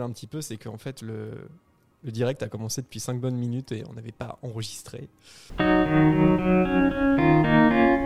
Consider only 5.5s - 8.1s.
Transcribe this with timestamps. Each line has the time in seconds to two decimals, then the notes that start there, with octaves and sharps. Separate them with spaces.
5.59 F#3 D#4 F#4
5.86 D#3
6.13 F#3
6.39 F#3
6.65 C#4
6.91 C#4
7.18 D#3 F4
7.44 A#3 D#4
7.70 C#4 F4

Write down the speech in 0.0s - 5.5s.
un petit peu, c'est qu'en fait le, le direct a commencé depuis 5 bonnes minutes et on n'avait pas enregistré.